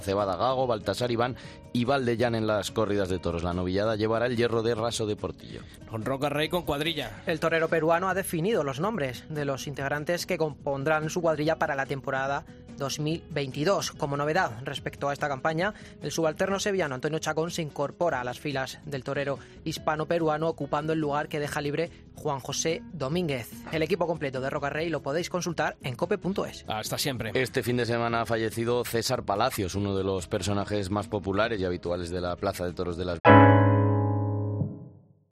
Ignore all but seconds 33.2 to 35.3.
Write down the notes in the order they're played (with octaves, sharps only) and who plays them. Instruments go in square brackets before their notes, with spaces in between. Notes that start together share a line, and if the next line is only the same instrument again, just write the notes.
[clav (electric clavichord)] G#2 C#4 D4 B4 E5 G#5